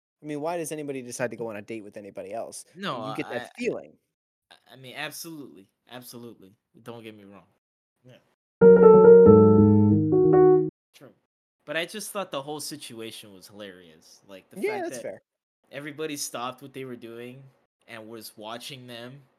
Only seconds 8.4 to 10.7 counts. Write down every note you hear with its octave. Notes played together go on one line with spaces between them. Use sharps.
F#3 A#4
A#4
A4
F#3
A#4
G#2 A4
G#2
D#3
F#4
D#3
F#4